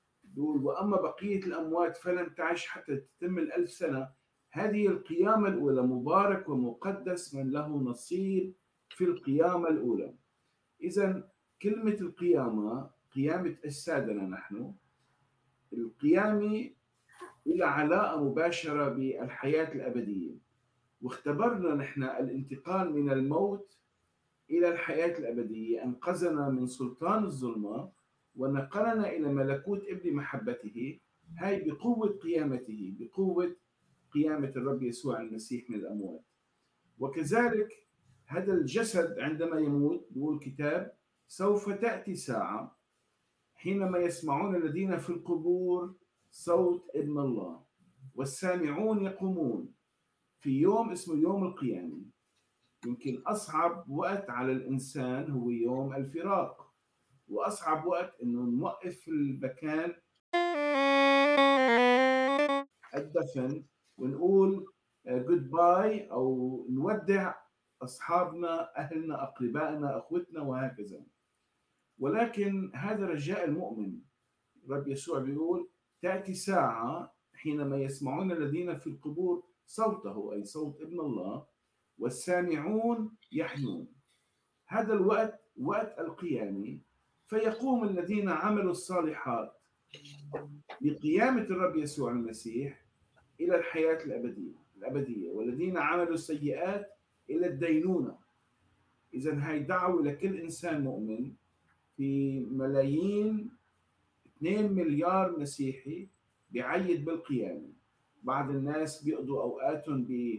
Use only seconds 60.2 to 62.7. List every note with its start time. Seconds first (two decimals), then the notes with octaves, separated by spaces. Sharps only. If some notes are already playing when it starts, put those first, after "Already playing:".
60.34 F4
60.54 D4
60.75 C#4
61.25 D4
61.37 C#4
61.57 C4
61.68 A#3
61.77 B3
61.98 C4
62.28 C#4
62.39 D4
62.48 C#4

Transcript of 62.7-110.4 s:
الدفن ونقول جود باي أو نودع أصحابنا أهلنا أقربائنا أخوتنا وهكذا. ولكن هذا رجاء المؤمن. رب يسوع بيقول تأتي ساعة حينما يسمعون الذين في القبور صوته أي صوت ابن الله والسامعون يحيون هذا الوقت وقت القيامة. فيقوم الذين عملوا الصالحات بقيامة الرب يسوع المسيح إلى الحياة الأبدية الأبدية والذين عملوا السيئات إلى الدينونة. إذا هاي دعوة لكل إنسان مؤمن في ملايين 2 مليار مسيحي بيعيد بالقيامة. بعض الناس بيقضوا أوقاتهم